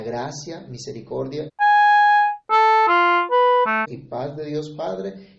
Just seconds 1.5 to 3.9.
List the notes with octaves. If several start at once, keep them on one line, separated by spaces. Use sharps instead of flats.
G#5
A4
F4
B4
A3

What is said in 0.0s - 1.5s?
gracia, misericordia